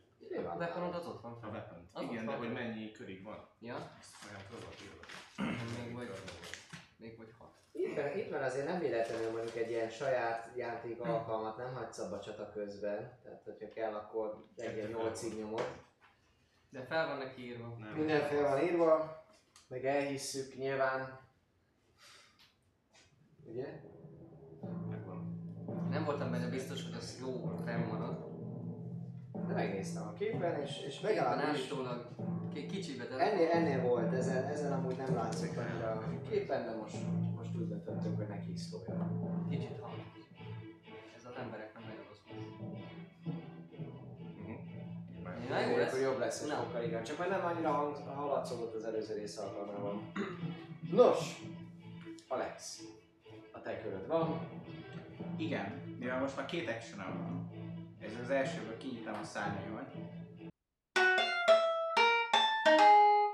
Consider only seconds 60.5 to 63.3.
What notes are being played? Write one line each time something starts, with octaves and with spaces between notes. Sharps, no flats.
F#4
F5
E5
A#4
A5
D#4
G#4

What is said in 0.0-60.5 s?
van? A beponod az ott van A weapon Igen, de hogy mennyi körig van? Ja, Ezt olyan próbálok még vagy, még vagy hat. Itt, van- itt van azért nem véletlenül mondjuk egy ilyen saját játék alkalmat nem hagysz abba csata közben. Tehát, hogyha kell, akkor egy ilyen 8 nyomod. De fel van neki írva. Nem. Minden fel van írva, meg elhisszük nyilván. Ugye? Nem voltam benne biztos, hogy a slow fennmarad. De megnéztem a képen, és, és legalábbis állítólag ki- kicsibe tett. ennél, ennél volt, ezen, ezen amúgy nem látszik annyira a képen, de most, most úgy döntöttünk, hogy neki is szóljon. Kicsit hang. Ez az emberek nem nagyon rossz. Na jó lesz. Akkor jobb lesz, és sokkal igen. Csak már nem annyira hang, hallatszódott az előző rész alkalmával. Nos, Alex, a te köröd van. Igen, mivel most már két action van. Ez az elsőből kinyitom a szárnyaimat,